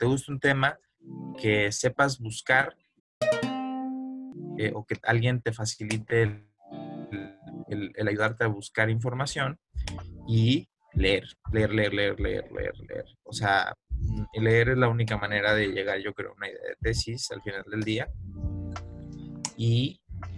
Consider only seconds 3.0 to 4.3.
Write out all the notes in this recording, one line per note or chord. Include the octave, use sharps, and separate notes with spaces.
D#5
A#4
C4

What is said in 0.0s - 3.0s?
guste un tema, que sepas buscar